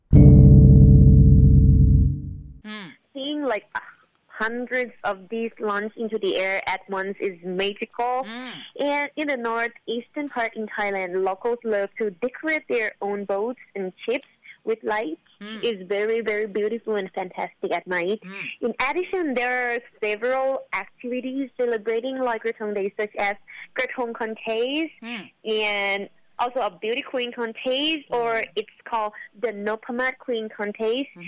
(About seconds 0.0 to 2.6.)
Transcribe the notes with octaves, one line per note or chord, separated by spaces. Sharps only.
F#1 C2 D3